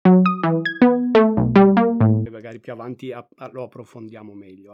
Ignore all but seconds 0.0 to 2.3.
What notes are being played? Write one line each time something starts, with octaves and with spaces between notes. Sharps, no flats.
F#3
D#6
E3
G#6
B3
A3
B1
G3
A#3
A2